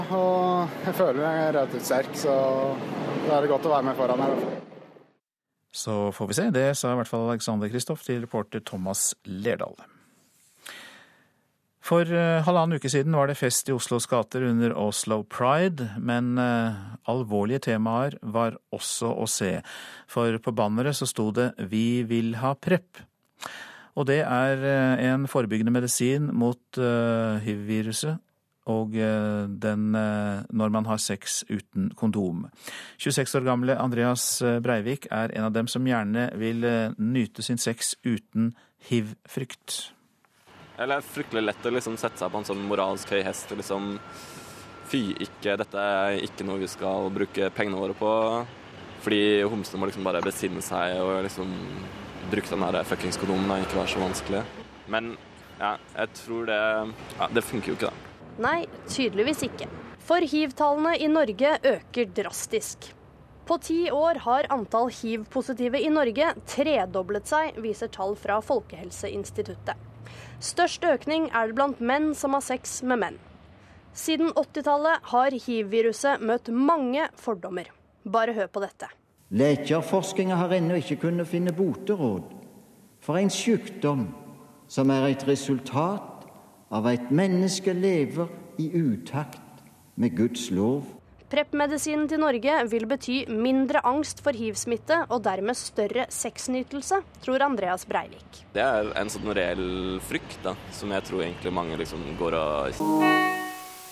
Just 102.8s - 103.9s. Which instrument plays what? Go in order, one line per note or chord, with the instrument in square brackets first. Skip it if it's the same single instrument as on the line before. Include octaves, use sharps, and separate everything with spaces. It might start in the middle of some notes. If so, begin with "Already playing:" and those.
Already playing: [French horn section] D#3 G#3 D#4
[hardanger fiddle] F#4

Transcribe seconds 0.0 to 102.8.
Og jeg føler meg relativt sterk, så da er det godt å være med foran her. Så får vi se. Det sa i hvert fall Alexander Kristoff til reporter Thomas Lerdal. For uh, halvannen uke siden var det fest i Oslos gater under Oslo Pride, men uh, alvorlige temaer var også å se. For på banneret så sto det 'Vi vil ha prep'. Og det er eh, en forebyggende medisin mot uh, hiv-viruset. Og uh, den når man har sex uten kondom. 26 år gamle Andreas Breivik er en av dem som gjerne vil nyte sin sex uten hiv-frykt. Det er fryktelig lett å liksom sette seg på en sånn moralsk høy hest liksom Fy, ikke, dette er ikke noe vi skal bruke pengene våre på. Fordi homsene må liksom bare besinne seg og liksom bruke den der fuckings kondomen og ikke være så vanskelig. Men ja, jeg tror det Ja, det funker jo ikke, da. Nei, tydeligvis ikke. For hiv-tallene i Norge øker drastisk. På ti år har antall hiv-positive i Norge tredoblet seg, viser tall fra Folkehelseinstituttet. Størst økning er det blant menn som har sex med menn. Siden 80-tallet har hiv-viruset møtt mange fordommer. Bare hør på dette. Lekeforskninga har ennå ikke kunnet finne boteråd for en sykdom som er et resultat av at menneske lever i utakt med Guds lov. PREP-medisinen til Norge vil bety mindre angst for hiv-smitte og dermed større sexnytelse, tror Andreas Breivik. Det er en sånn reell frykt da, som jeg tror egentlig mange liksom går og